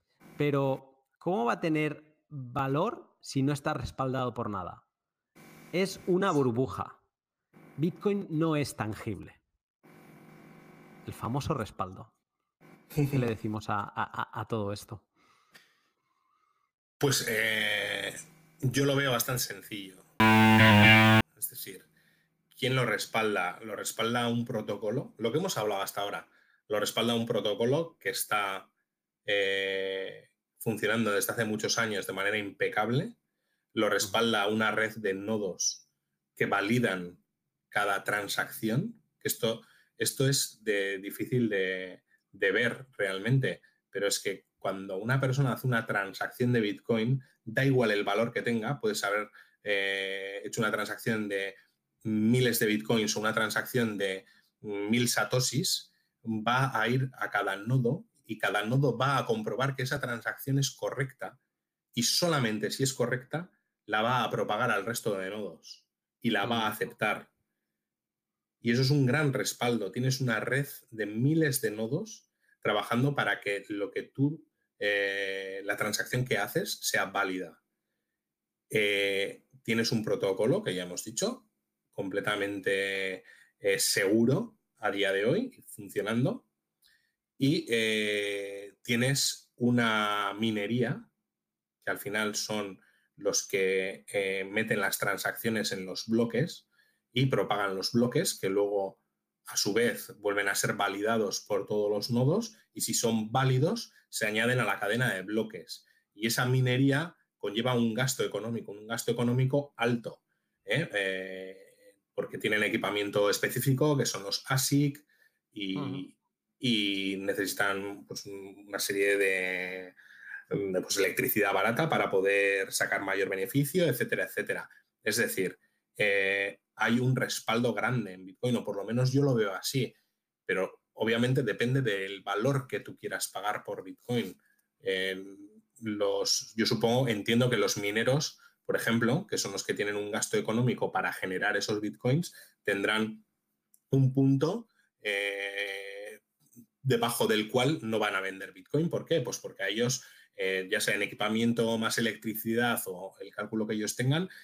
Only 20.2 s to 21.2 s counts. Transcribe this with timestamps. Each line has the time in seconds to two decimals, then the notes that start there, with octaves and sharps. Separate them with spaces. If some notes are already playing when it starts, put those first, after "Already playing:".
Already playing: A2
20.60 A2
20.71 G#2
20.83 A2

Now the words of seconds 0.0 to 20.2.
Pero, ¿cómo va a tener valor si no está respaldado por nada? Es una burbuja. Bitcoin no es tangible. El famoso respaldo. ¿Qué le decimos a, todo esto? Pues eh, yo lo veo bastante sencillo.